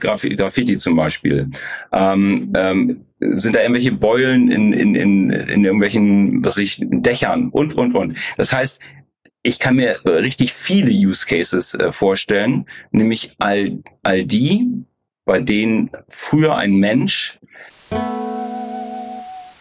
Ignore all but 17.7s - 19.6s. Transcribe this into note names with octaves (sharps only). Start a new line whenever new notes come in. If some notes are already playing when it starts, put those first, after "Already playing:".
A3 B3 F#5